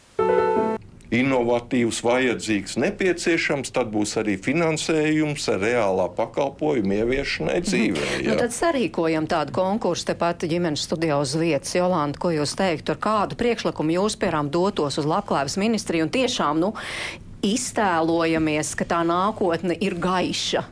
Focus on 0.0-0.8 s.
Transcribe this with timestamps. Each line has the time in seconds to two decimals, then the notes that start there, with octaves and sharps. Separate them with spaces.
0.19 F#3 A4
0.29 B4
0.38 A4
0.56 A3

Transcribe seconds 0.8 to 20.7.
inovatīvs, vajadzīgs, nepieciešams, tad būs arī finansējums reālā pakalpojuma ieviešanai mhm. dzīvē. Jā. Nu, tad sarīkojam tādu konkursu tepat ģimenes studijā uz vietas. Jolanta, ko jūs teiktu, ar kādu priekšlikumu jūs, piemēram, dotos uz labklājības ministriju un tiešām, nu, iztēlojamies, ka tā nākotne ir gaiša.